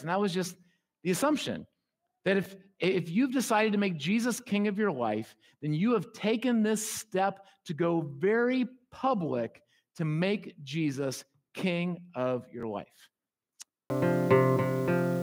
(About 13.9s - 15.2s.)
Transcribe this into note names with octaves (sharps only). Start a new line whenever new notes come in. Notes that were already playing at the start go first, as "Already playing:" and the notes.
Already playing: C3 D4
F3
C3
C3
F3